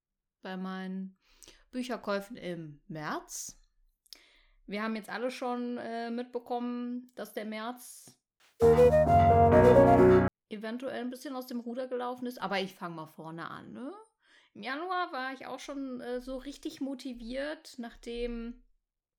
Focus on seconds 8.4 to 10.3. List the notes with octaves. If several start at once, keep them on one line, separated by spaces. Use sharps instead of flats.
D#2 A#4
B4
D#2
D#5
F#1 F5
A#3
B1 D#5
B4
C#4 C#5
F5
F#2 F#4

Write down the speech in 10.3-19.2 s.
eventuell ein bisschen aus dem Ruder gelaufen ist, aber ich fange mal vorne an. Ne? Im Januar war ich auch schon äh, so richtig motiviert, nachdem